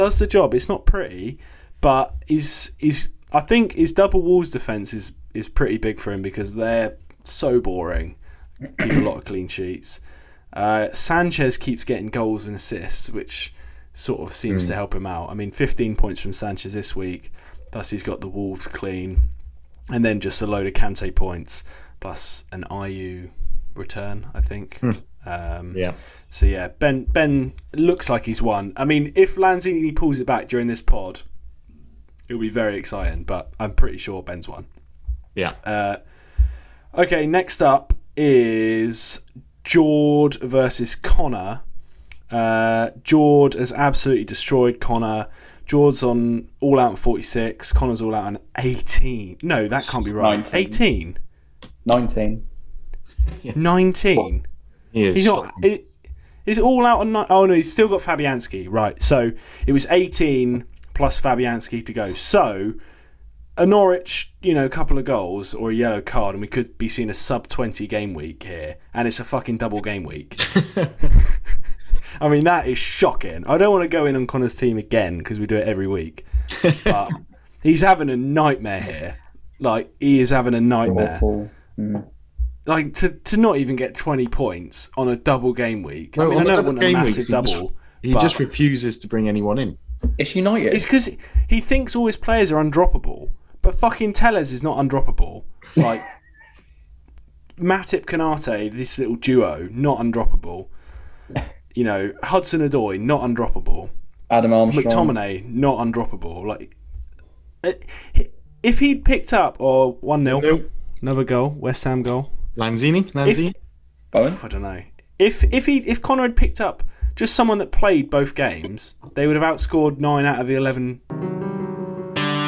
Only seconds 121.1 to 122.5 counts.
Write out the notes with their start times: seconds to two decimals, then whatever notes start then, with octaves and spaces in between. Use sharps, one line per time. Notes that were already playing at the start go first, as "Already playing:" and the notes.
Already playing: C3 D#3 F#3
121.22 F#3
121.41 G3
121.60 F#3
121.79 F#3
121.97 F#3
122.17 D3 G3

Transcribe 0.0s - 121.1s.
Does the job. It's not pretty, but is is I think his double walls defense is is pretty big for him because they're so boring. Keep a lot of clean sheets. Uh, Sanchez keeps getting goals and assists, which sort of seems to help him out. I mean, 15 points from Sanchez this week, plus he's got the Wolves clean, and then just a load of Kante points, plus an Ayew return, I think. Um, Yeah. so yeah, Ben Ben looks like he's won. I mean, if Lanzini pulls it back during this pod, it'll be very exciting. But I'm pretty sure Ben's won. Yeah. Uh, okay, next up is Jord versus Connor. Uh, Jord has absolutely destroyed Connor. Jord's on all out on 46. Connor's all out on 18. No, that can't be right. 19. 18. 19. 19. He is. He's not. It, is it all out on? ni- Oh no, he's still got Fabianski. Right. So it was 18 plus Fabianski to go. So a Norwich, you know, a couple of goals or a yellow card, and we could be seeing a sub 20 game week here, and it's a fucking double game week. I mean, that is shocking. I don't want to go in on Connor's team again because we do it every week, but he's having a nightmare here. Like he is having a nightmare Mm. like to, to not even get 20 points on a double game week. I Well, mean, I know the it double wasn't a game massive weeks, he just- double. He but just refuses to bring anyone in. It's United. it's because he thinks all his players are undroppable, but fucking Telles is not undroppable. Like Matip Konate, this little duo, not undroppable. You know, Hudson-Odoi, not undroppable. Adam Armstrong. McTominay, not undroppable. Like, uh, if he'd picked up or one 0 Nope. another goal, West Ham goal. Lanzini? Lanzini? Bowen. I don't know. If if he if Connor had picked up just someone that played both games, they would have outscored nine out of the eleven